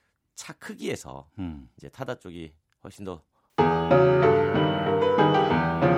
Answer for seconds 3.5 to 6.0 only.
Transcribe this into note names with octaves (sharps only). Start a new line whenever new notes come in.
E2 G#4
C#3 F#3
G2 A4
D#3 G3
G2 A#4
B4
D#3 G3 G#4
G4
E2
C#3 F3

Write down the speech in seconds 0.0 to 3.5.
차 크기에서 음. 이제 타다 쪽이 훨씬 더